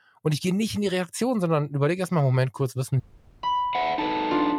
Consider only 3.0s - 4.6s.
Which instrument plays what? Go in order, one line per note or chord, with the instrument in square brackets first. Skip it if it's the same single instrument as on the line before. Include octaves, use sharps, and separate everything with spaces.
[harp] B5
[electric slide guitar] C5 E5 F#5
[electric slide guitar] D#4 A4 B4 [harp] A5
[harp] D4 F4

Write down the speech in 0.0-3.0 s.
und ich gehe nicht in die Reaktion, sondern überlege erstmal, Moment, kurz, was ist denn